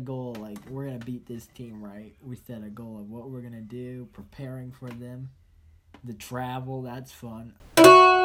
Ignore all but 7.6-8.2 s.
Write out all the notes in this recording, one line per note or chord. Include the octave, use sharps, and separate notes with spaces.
E4
F#4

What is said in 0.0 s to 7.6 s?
goal, like we're gonna beat this team, right? We set a goal of what we're gonna do, preparing for them. The travel, that's fun.